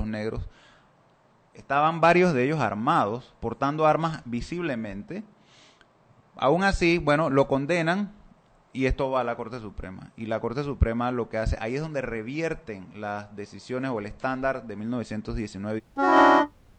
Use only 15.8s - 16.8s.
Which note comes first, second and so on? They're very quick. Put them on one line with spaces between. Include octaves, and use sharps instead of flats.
C#4 F#4 E4 D#5 D4